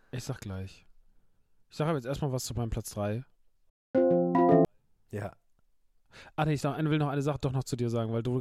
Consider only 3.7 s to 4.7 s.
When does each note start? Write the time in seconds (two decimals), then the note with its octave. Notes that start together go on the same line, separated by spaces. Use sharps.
3.95 C4 F4 C5
4.11 F3
4.35 C4 F4 F5 B5
4.49 E3 C#4 A4 E5